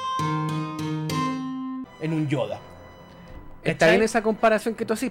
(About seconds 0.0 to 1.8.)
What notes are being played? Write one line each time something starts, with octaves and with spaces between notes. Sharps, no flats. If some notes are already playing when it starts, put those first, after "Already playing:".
Already playing: C5
D#3
D#4
D#3
C4 C5